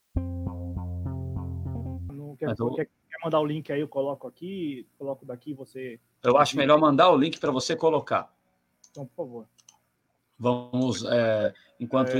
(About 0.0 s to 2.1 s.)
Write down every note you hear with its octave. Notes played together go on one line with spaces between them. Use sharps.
F2 C4
F2
F2
C3
F2
C3
A#3
C4